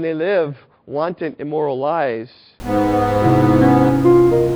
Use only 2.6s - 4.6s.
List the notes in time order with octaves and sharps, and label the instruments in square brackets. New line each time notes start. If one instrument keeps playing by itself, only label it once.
[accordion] G#2 B3
[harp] C3 E4 F#4
[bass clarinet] C#4
F4
[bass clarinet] A#4 [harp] D#5